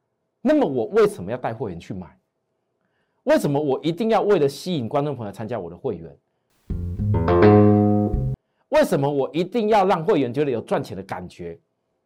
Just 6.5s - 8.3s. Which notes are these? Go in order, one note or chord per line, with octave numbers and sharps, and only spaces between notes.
F2
G#2
E2
F2
G#2
C3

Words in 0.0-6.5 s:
那么我为什么要带会员去买？为什么我一定要为了吸引观众朋友参加我的会员？